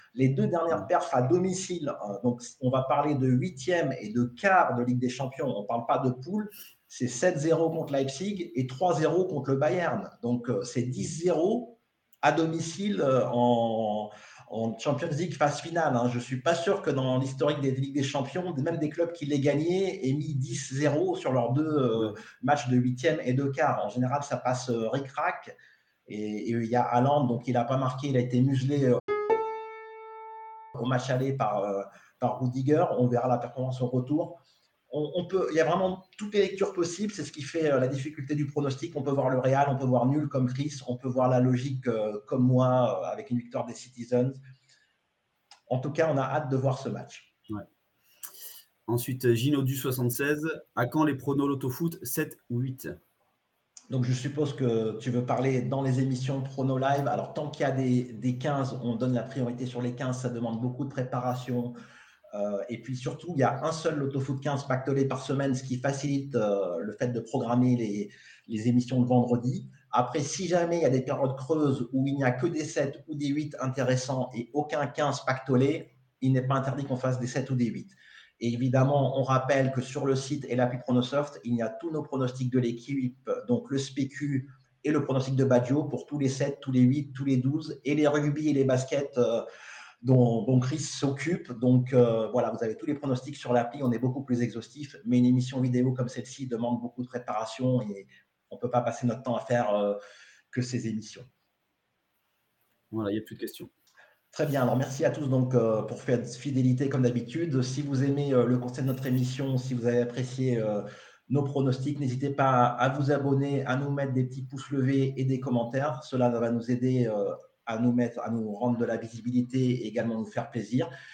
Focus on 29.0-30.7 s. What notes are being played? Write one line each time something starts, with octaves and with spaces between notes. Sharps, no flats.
G#4
A4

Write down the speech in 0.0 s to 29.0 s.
Les deux dernières perfs à domicile, euh, donc on va parler de huitième et de quart de Ligue des Champions, on ne parle pas de poule, c'est 7-0 contre Leipzig et 3-0 contre le Bayern. Donc euh, c'est 10-0 à domicile en en Champions League phase finale. Hein. Je ne suis pas sûr que dans l'historique des Ligues des Champions, même des clubs qui l'aient gagné aient mis 10-0 sur leurs deux euh, matchs de huitième et de quart. En général, ça passe euh, ric-rac. Et, il y a Haaland, donc il n'a pas marqué, il a été muselé euh,